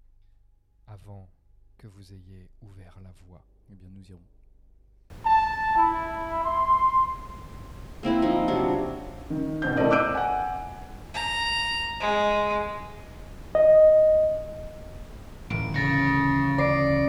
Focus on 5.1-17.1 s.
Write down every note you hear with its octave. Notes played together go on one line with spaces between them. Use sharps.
A5
E4
C6
A#3 C4 E4 B4
F3 D#4
C3 F#3 D4
D#3
B2 D#3 C4 G6
A3 C4 E4 A#4 D5 D#5
D6 E6 F#6 G6 D7 D#7
F#5 G#5
A#5
G#3
D#5
D1 A1 D7
C#3 A6 A#6 C#7
D5 A#6 C7 D7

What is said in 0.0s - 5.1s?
avant que vous ayez ouvert la voie. Eh bien, nous irons.